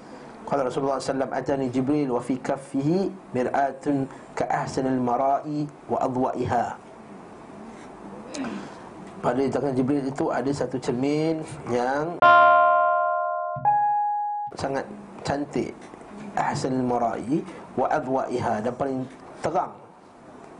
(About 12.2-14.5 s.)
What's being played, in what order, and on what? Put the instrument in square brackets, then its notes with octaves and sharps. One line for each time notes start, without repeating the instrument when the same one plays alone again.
[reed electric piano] D#5 F5 C6 F6
G#5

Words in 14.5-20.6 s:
sangat cantik. Ahsan al-mara'i wa adwa'iha. Dan paling terang.